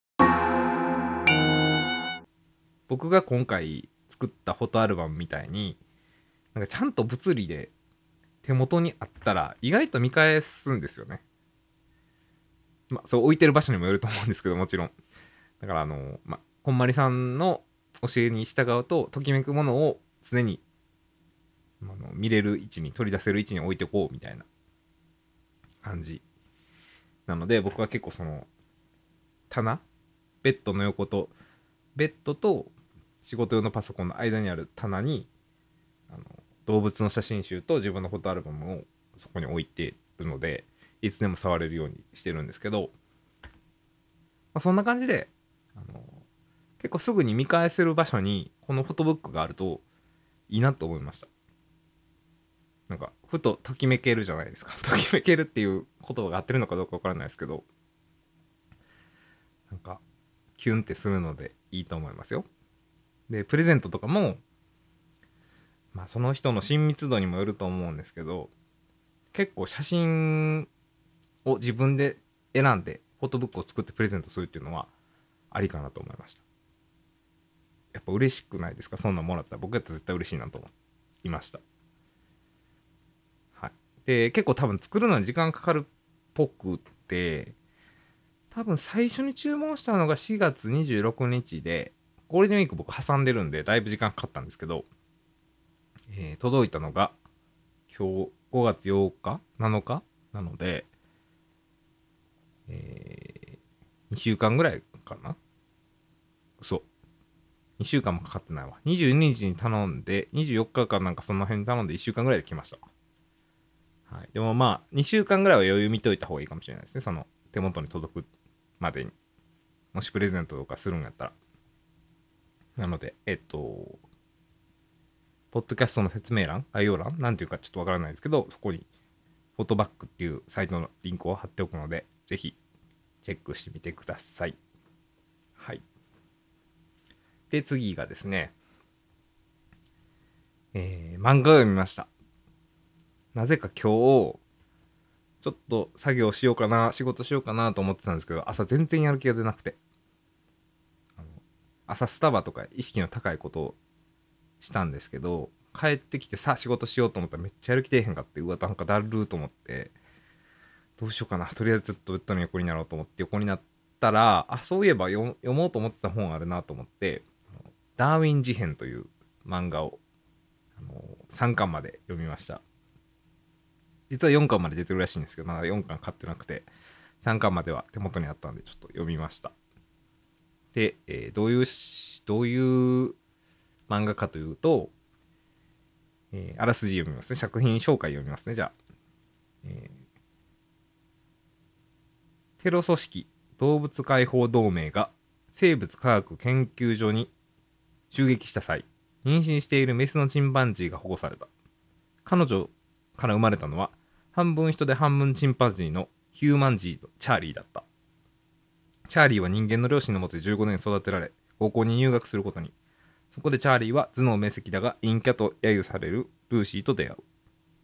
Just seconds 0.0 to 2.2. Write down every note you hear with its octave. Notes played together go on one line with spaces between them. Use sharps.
E2 F3 C4 C#6 A#6
D#3 F#5 D7 F7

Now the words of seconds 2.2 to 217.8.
僕が今回作ったフォトアルバムみたいになんかちゃんと物理で手元にあったら意外と見返すんですよね。まあそう置いてる場所にもよると思うんですけどもちろん。だからあのまあこんまりさんの教えに従うとときめくものを常にあの見れる位置に取り出せる位置に置いておこうみたいな感じなので僕は結構その棚ベッドの横とベッドと仕事用のパソコンの間にある棚にあの動物の写真集と自分のフォトアルバムをそこに置いてるのでいつでも触れるようにしてるんですけど、まあ、そんな感じであの結構すぐに見返せる場所にこのフォトブックがあるといいなと思いました。なんかふとときめけるじゃないですか。ときめけるっていう言葉が合ってるのかどうかわからないですけど。なんかキュンってするのでいいと思いますよ。でプレゼントとかもまあその人の親密度にもよると思うんですけど結構写真を自分で選んでフォトブックを作ってプレゼントするっていうのはありかなと思いました。やっぱ嬉しくないですか？そんなんもらったら僕やったら絶対嬉しいなと思いました。で結構多分作るのに時間かかるっぽくって 多分最初に注文したのが4月26日で ゴールデンウィーク僕挟んでるんでだいぶ時間かかったんですけどえー、届いたのが 今日5月8日？7日なので、えー、2週間ぐらいかな？嘘 2週間もかかってないわ。22日に頼んで24日かなんかその辺に頼んで1週間ぐらいで来ました。はい、でもまあ2週間ぐらいは余裕見といた方がいいかもしれないですねその手元に届く までにもしプレゼントとかするんやったらなのでえっとポッドキャストの説明欄、概要欄、なんていうかちょっとわからないですけど、そこにフォトバックっていうサイトのリンクを貼っておくので、ぜひチェックしてみてください。はい。で、次がですね、えー、漫画を読みました。なぜか今日、ちょっと作業しようかな、仕事しようかなと思ってたんですけど、朝全然やる気が出なくて。朝スタバとか意識の高いことをしたんですけど帰ってきてさ仕事しようと思ったらめっちゃやる気出えへんかってうわなんかだるーと思ってどうしようかなとりあえずちょっとベッドの横になろうと思って横になったらあそういえば読もうと思ってた本あるなと思って「ダーウィン事変」という漫画を あの3巻まで読みました 実は4巻まで出てるらしいんですけどまだ4巻買ってなくて 3巻までは手元にあったんでちょっと読みました。で、えーどういうどういう漫画かというと、えーあらすじ読みますね。作品紹介読みますね。じゃあ、えーテロ組織動物解放同盟が生物科学研究所に襲撃した際妊娠しているメスのチンパンジーが保護された。彼女から生まれたのは半分人で半分チンパンジーのヒューマンジーとチャーリーだった。チャーリーは人間の両親のもとで15年育てられ高校に入学することに。そこでチャーリーは頭脳明晰だが陰キャと揶揄されるルーシーと出会う。